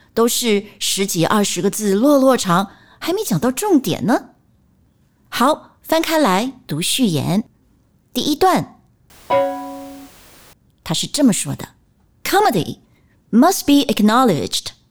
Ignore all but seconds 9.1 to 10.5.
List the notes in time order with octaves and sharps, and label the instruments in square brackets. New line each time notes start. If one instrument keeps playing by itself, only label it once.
[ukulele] C#4 C#5 F#5 B5